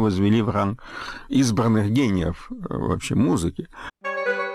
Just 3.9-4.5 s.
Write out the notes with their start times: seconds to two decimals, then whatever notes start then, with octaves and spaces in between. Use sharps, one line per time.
4.04 G3 C#5
4.16 C#5
4.26 G3 B4
4.37 C#5